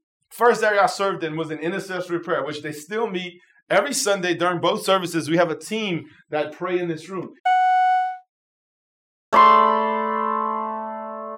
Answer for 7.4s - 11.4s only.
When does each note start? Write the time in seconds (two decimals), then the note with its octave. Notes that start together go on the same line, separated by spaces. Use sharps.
7.46 F#5
9.33 A3 D5 B5 C6